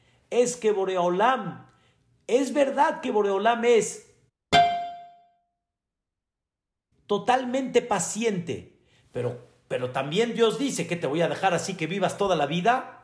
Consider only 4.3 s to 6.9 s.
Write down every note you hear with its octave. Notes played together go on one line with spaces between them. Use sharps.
F5 G5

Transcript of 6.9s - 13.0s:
totalmente paciente, pero, pero también Dios dice que te voy a dejar así que vivas toda la vida.